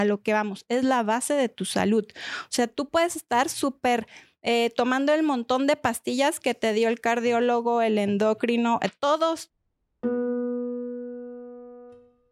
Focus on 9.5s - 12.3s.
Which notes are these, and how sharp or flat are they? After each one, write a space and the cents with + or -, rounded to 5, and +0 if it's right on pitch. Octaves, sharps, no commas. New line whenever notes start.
B3 -20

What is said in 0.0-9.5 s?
lo que vamos. Es la base de tu salud. O sea, tú puedes estar súper eh, tomando el montón de pastillas que te dio el cardiólogo, el endocrino, eh, todos,